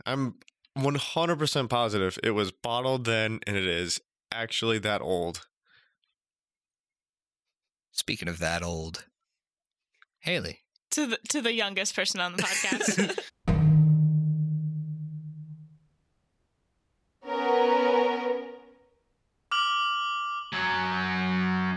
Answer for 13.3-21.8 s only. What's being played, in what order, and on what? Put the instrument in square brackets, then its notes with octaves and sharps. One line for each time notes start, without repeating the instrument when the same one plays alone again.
[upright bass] D3 D#3
[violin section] B3 C#4 A#4
[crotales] D6 F6 F#7
[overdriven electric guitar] F#2 F#3